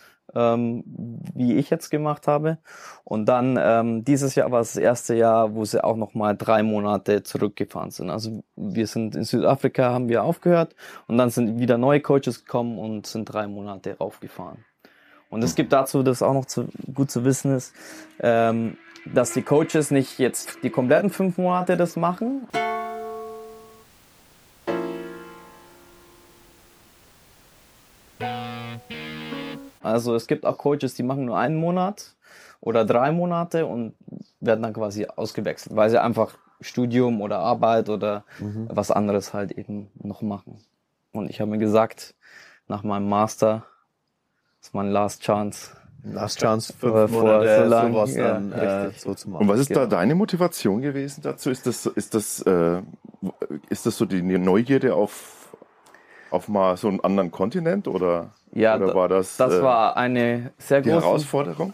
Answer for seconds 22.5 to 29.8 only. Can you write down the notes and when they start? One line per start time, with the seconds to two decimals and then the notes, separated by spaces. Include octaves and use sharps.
22.53 A3 F#4 A4 F5
24.67 F3 A#3 C#4 E4
28.21 A#2 B4 F#5 A5
28.91 D#3 A#3
29.31 C#4 B4